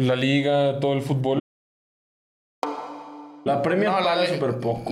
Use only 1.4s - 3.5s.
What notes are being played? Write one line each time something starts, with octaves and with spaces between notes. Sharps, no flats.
D3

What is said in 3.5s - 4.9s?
La Premier No, la, súper poco.